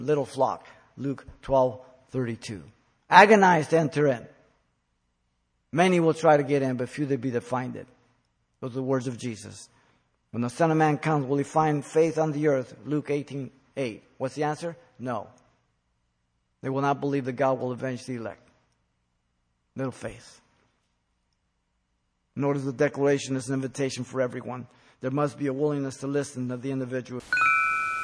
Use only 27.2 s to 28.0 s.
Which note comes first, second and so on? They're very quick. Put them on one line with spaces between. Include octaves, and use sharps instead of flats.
F#6 D#7 E6 D7